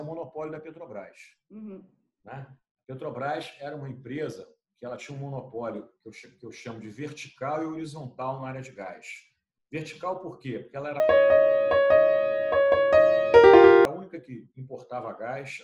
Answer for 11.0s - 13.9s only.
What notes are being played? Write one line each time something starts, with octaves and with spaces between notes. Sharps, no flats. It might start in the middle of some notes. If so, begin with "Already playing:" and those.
Already playing: D#5
C#5
D#5
C#5
D#5
C#5
C#5
D#5
A#4
G4
F4
G4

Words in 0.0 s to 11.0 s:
é o monopólio da Petrobras. Uhum. Né? A Petrobras era uma empresa que ela tinha um monopólio que eu, que eu chamo de vertical e horizontal na área de gás. Vertical por quê? Porque ela era